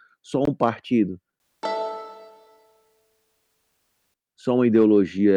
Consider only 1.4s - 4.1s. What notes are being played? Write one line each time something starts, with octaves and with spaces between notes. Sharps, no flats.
A4 E5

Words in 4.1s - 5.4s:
só uma ideologia.